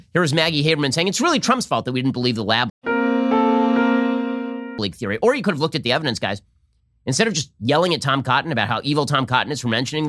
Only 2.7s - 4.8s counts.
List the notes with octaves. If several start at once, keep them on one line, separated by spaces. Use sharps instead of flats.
A#3 C4 A#4
A4
A#4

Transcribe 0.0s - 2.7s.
Here is Maggie Haberman saying it's really Trump's fault that we didn't believe the lab